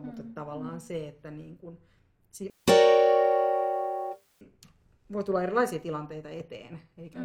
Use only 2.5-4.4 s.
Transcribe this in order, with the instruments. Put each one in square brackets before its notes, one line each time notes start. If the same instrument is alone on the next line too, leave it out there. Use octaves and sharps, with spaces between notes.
[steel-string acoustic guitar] F#4 A#4 C#5 D5 G5